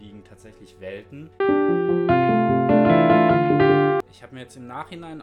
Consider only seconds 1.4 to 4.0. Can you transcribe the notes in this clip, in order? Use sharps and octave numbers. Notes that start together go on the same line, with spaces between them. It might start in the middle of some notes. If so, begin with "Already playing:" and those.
Already playing: G4
D4
F3
F3
C3 F4
A3
C3
A3 D4
F4
E3 E4
A3 F4
D3 F4
D3
G4
D3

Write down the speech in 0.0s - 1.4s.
liegen tatsächlich Welten.